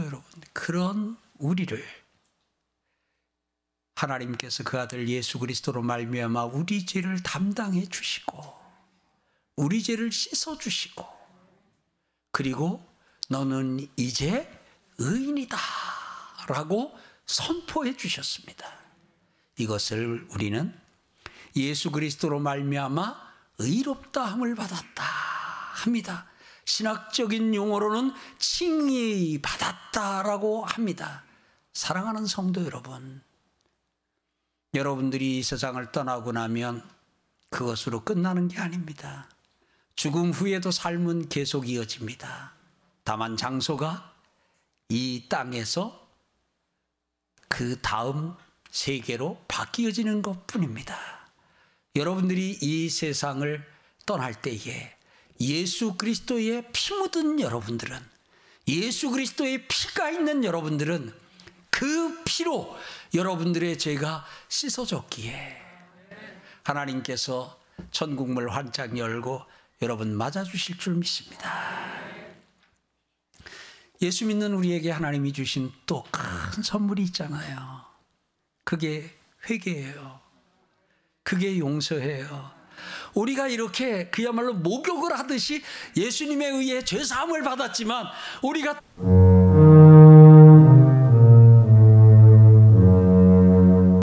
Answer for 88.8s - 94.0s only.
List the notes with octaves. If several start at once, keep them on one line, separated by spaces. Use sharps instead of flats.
F#2
D#3
C3
A#2
A2
F#2